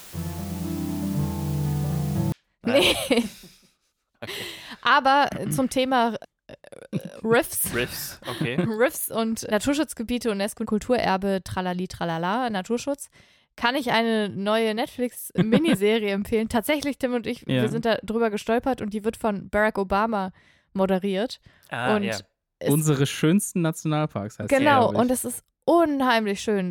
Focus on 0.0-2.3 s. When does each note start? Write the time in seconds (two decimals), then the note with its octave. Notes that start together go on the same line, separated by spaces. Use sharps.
0.13 F2 E3 F3
0.26 F3
0.38 G3
0.51 D4
0.64 E4
0.76 C4
0.89 A3
1.02 G3
1.13 E2 D3
1.65 B3
1.83 G3
1.89 F3
2.15 A2 E3